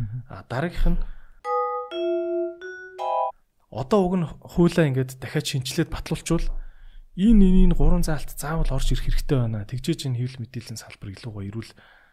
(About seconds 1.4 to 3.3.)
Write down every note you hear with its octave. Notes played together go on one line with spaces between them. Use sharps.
B4 G#5 D#6
F4 E5
F#4
C5 D#5 E5 G5 G#5 B5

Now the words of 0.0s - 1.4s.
А дараагийнх нь